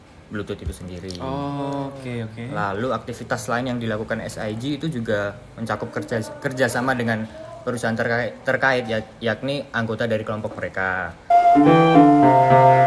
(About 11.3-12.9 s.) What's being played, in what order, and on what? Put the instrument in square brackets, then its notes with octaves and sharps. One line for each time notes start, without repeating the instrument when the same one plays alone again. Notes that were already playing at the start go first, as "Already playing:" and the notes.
Already playing: [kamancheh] F5
[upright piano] D3
[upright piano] E3 [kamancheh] G5
[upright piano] D3 [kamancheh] F5
[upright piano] C3
C3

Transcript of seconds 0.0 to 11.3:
Bluetooth itu sendiri. Oh, oke oke. Lalu aktivitas lain yang dilakukan SIG itu juga mencakup kerja kerjasama dengan perusahaan terkait, terkait ya- yakni anggota dari kelompok mereka.